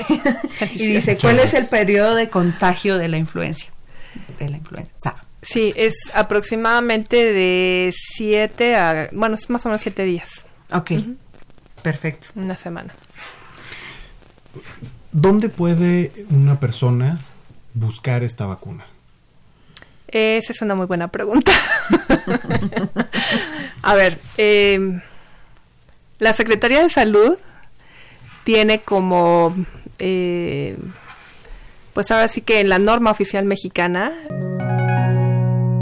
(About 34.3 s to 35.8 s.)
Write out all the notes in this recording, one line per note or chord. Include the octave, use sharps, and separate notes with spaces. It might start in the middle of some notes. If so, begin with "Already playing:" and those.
Already playing: C#3 F#3 D#5
F#3
B2 F#5
G#5
F#3 F#5
G#5
B2 A#5
F#3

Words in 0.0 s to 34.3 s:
y dice, ¿cuál es el periodo de contagio de la influencia? De la influenza. Sí, es aproximadamente de siete a, bueno, es más o menos siete días. Ok, perfecto. Una semana. ¿Dónde puede una persona buscar esta vacuna? Esa es una muy buena pregunta. a ver, eh, la Secretaría de Salud tiene como, eh, pues ahora sí que en la norma oficial mexicana,